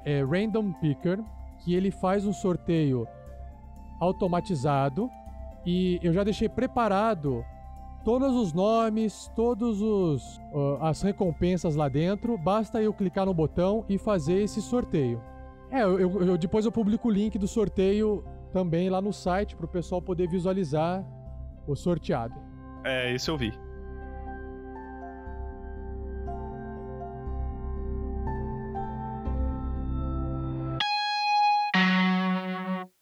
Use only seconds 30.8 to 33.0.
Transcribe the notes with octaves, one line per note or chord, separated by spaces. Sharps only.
G#5
F#3